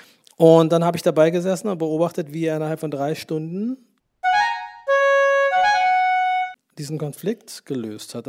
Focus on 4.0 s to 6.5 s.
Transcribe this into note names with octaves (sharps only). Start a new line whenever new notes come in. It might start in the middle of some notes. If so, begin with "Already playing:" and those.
F#5
G#5
A#5
C#5
F#5
G#5
F#5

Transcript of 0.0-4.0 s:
Und dann habe ich dabei gesessen und beobachtet, wie er innerhalb von drei Stunden